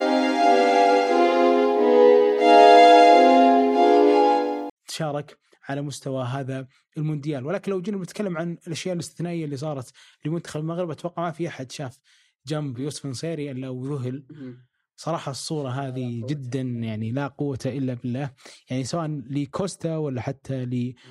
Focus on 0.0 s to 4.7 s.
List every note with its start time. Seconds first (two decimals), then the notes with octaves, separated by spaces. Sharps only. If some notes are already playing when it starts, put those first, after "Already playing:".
Already playing: C4 D#4 G4 F5 G#5
0.42 B3 D4 G4
1.09 C4 F4 G#4
1.75 B3 D#4 G#4
2.42 B3 D#4 G#4 F5 G#5
3.08 C4 F4 G#4
3.73 B3 D4 F4 G#4 F5 G#5
4.07 F5 G#5